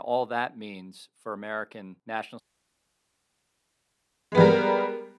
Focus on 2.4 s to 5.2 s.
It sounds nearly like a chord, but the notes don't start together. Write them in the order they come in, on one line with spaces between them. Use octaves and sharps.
G#3 B3 G3 A#4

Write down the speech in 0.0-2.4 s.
all that means for American national